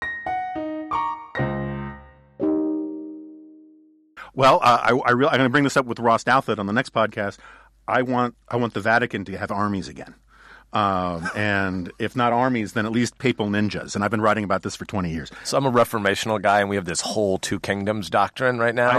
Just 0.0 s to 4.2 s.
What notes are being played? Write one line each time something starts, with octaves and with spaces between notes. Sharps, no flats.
A#6
F#5
D#4
A#5 C#6 D6
C#2 C5 A#6
D#4 G4 C#5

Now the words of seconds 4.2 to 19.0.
well, uh, I, I re- I'm going to bring this up with Ross Douthat on the next podcast. I want I want the Vatican to have armies again. Um, and if not armies, then at least papal ninjas. And I've been writing about this for 20 years. So I'm a reformational guy, and we have this whole two kingdoms doctrine right now,